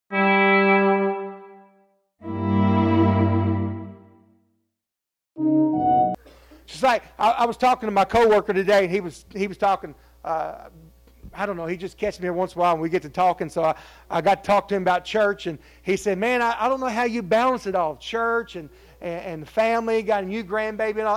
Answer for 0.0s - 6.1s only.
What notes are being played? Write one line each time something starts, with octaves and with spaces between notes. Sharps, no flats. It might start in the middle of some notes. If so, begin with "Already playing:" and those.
G3 E4
G2 G3 A#3 E4
C#3 D#4
F#1 B1 D#5 F#5